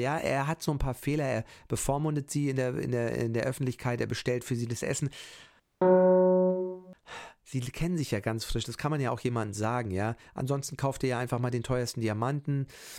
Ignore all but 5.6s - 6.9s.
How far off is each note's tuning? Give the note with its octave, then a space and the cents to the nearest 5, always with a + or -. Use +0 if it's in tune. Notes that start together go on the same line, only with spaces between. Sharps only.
F#3 -10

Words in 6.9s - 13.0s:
Sie kennen sich ja ganz frisch, das kann man ja auch jemandem sagen, ja. Ansonsten kauft er ja einfach mal den teuersten Diamanten,